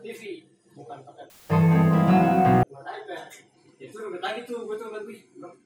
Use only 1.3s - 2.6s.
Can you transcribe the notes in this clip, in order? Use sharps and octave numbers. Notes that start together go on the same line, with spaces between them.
G2 E3 A4 C6 D#6 C#7
G#3 C4
A#3 C4 E4
F3 F#3 F#4 E6
C4 F#4
B1 B2 C4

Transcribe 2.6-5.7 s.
buat iPad. Itu rumit lagi tuh, gue tuh lebih